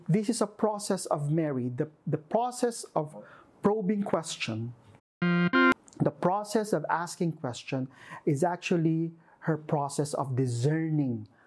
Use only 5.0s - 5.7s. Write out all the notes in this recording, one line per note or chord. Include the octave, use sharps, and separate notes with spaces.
F3
C4 F4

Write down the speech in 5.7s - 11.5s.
the process of asking question is actually her process of discerning